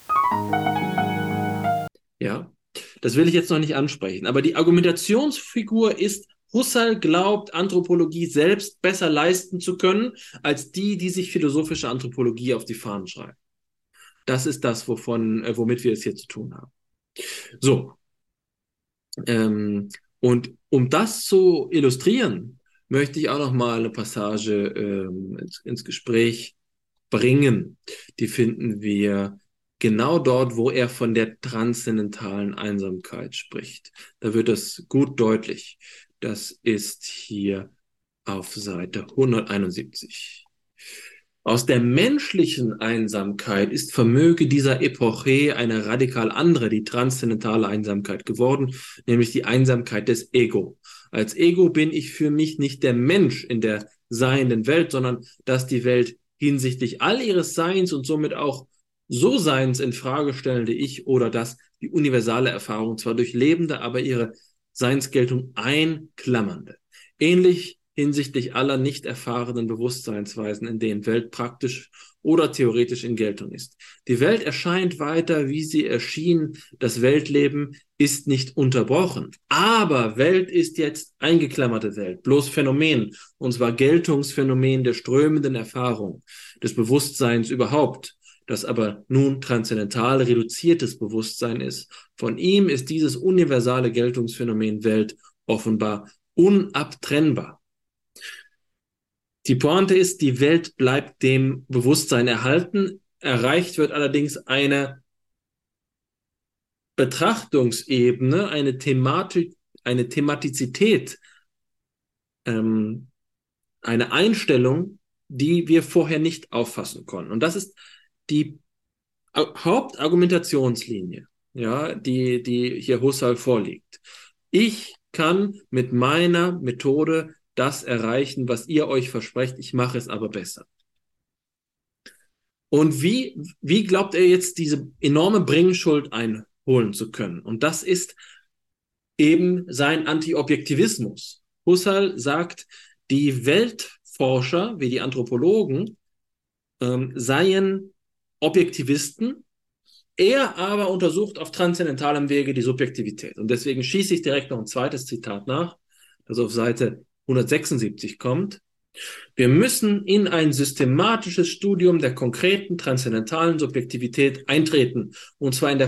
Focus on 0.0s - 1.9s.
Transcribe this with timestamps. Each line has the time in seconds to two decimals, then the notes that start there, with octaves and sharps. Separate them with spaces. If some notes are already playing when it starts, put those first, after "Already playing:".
0.09 D#6
0.16 C#6
0.24 B5
0.31 G#2 A#5
0.48 D#3 F#5
0.65 G#2 F#5
0.76 G#5
0.81 F#3
0.98 G#2 F#5
1.14 D#3
1.31 G#2
1.47 D#3
1.64 F5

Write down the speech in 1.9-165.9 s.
Ja, das will ich jetzt noch nicht ansprechen. Aber die Argumentationsfigur ist, Husserl glaubt, Anthropologie selbst besser leisten zu können, als die, die sich philosophische Anthropologie auf die Fahnen schreiben. Das ist das, wovon, äh, womit wir es hier zu tun haben. So. Ähm, und um das zu illustrieren, möchte ich auch noch mal eine Passage ähm, ins, ins Gespräch bringen. Die finden wir genau dort, wo er von der transzendentalen Einsamkeit spricht. Da wird das gut deutlich. Das ist hier auf Seite 171. Aus der menschlichen Einsamkeit ist Vermöge dieser Epoche eine radikal andere, die transzendentale Einsamkeit geworden, nämlich die Einsamkeit des Ego. Als Ego bin ich für mich nicht der Mensch in der seienden Welt, sondern dass die Welt hinsichtlich all ihres Seins und somit auch so Seins in Frage stellende Ich oder das die universale Erfahrung zwar durchlebende, aber ihre Seinsgeltung einklammernde. Ähnlich hinsichtlich aller nicht erfahrenen Bewusstseinsweisen, in denen Welt praktisch oder theoretisch in Geltung ist. Die Welt erscheint weiter, wie sie erschien. Das Weltleben ist nicht unterbrochen. Aber Welt ist jetzt eingeklammerte Welt, bloß Phänomen, und zwar Geltungsphänomen der strömenden Erfahrung, des Bewusstseins überhaupt, das aber nun transzendental reduziertes Bewusstsein ist. Von ihm ist dieses universale Geltungsphänomen Welt offenbar unabtrennbar. Die Pointe ist, die Welt bleibt dem Bewusstsein erhalten. Erreicht wird allerdings eine Betrachtungsebene, eine Thematik, eine Thematizität, ähm, eine Einstellung, die wir vorher nicht auffassen konnten. Und das ist die Hauptargumentationslinie, ja, die, die hier Husserl vorliegt. Ich kann mit meiner Methode das erreichen, was ihr euch versprecht. Ich mache es aber besser. Und wie, wie glaubt er jetzt diese enorme Bringschuld einholen zu können? Und das ist eben sein Anti-Objektivismus. Husserl sagt, die Weltforscher wie die Anthropologen ähm, seien Objektivisten, er aber untersucht auf transzendentalem Wege die Subjektivität. Und deswegen schieße ich direkt noch ein zweites Zitat nach, das auf Seite 176 kommt. Wir müssen in ein systematisches Studium der konkreten transzendentalen Subjektivität eintreten, und zwar in der